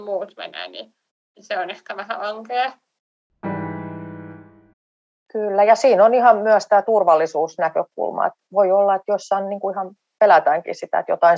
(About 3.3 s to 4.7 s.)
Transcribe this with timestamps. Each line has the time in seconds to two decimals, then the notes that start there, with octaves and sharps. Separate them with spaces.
3.43 G#2 E3 G3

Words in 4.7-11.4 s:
Kyllä, ja siinä on ihan myös tämä turvallisuusnäkökulma. Että voi olla, että jossain niin kuin ihan pelätäänkin sitä, että jotain